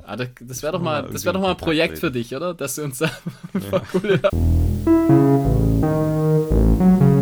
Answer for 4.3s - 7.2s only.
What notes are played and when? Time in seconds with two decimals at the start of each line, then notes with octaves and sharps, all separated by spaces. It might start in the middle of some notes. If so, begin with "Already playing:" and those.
4.33 E1
4.87 E4
5.09 C#3
5.45 A1
5.83 D#3
6.50 A1
6.80 F#3
7.00 C#3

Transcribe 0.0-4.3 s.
Ah, da, das wäre doch mal, das wäre doch mal ein Projekt treten. für dich, oder? Dass du uns da ein paar coole